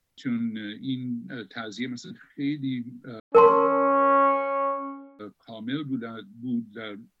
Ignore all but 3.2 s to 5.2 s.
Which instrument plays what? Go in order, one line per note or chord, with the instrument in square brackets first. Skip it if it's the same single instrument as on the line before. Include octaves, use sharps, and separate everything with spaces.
[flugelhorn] C#4 [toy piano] A#4 A5 C6